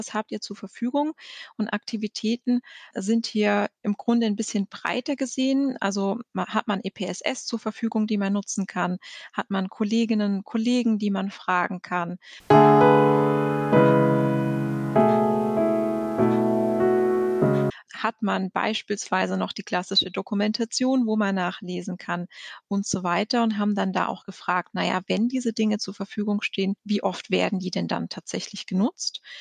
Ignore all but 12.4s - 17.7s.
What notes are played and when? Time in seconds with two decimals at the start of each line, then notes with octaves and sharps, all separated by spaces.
12.50 D3 A3 G#4
12.81 B4
13.72 C#3 E3 G#3 B4
14.96 B2 A3 G#4
15.57 E4
16.18 B2 A3 E4
16.80 F#4
17.42 C#3 G#3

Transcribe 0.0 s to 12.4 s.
Was habt ihr zur Verfügung? Und Aktivitäten sind hier im Grunde ein bisschen breiter gesehen. Also hat man EPSS zur Verfügung, die man nutzen kann? Hat man Kolleginnen, Kollegen, die man fragen kann?